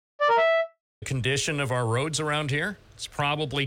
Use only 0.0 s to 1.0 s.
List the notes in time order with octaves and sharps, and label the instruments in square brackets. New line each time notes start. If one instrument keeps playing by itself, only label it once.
[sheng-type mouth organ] D5
A#4
E5